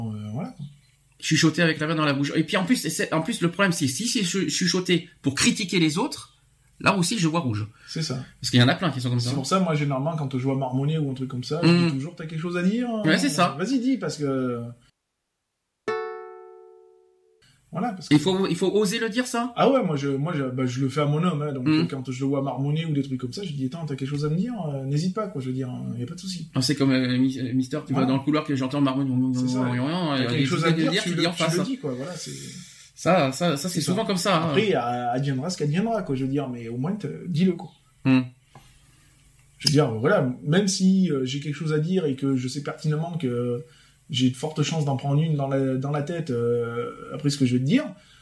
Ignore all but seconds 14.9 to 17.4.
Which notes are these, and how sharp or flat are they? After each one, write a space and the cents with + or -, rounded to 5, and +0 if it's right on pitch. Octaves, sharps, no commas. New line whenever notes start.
F#4 +0 A4 +0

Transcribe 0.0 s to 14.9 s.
euh, voilà. chuchoter avec la main dans la bouche. Et puis en plus, en plus le problème c'est si c'est chu- chuchoter pour critiquer les autres, là aussi je vois rouge. C'est ça. Parce qu'il y en a plein qui sont comme ça. C'est pour ça, moi, généralement, quand je vois marmonner ou un truc comme ça, je Mm. dis toujours, t'as quelque chose à dire? Ouais, c'est ça. Vas-y, dis, parce que,